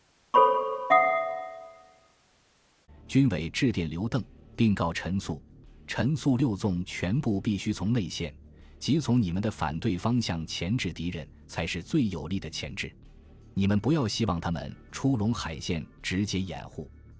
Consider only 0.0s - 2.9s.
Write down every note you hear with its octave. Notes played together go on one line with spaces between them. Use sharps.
A4 C5 C#5 B5 C#6
E5 F#5 D#6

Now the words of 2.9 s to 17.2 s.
军委致电刘邓，并告陈粟：陈粟六纵全部必须从内线，即从你们的反对方向钳制敌人，才是最有力的钳制。你们不要希望他们出陇海线直接掩护。